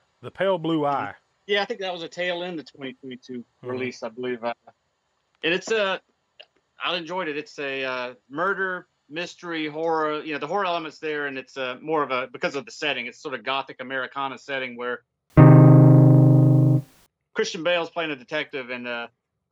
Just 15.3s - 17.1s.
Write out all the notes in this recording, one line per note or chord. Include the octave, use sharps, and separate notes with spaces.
C3 D#3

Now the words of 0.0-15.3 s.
The Pale Blue Eye. Yeah, I think that was a tail end of 2022 Mhm. release, I believe. Uh, and it's a, I enjoyed it. It's a uh, murder mystery horror. You know, the horror elements there, and it's uh, more of a because of the setting. It's sort of gothic Americana setting where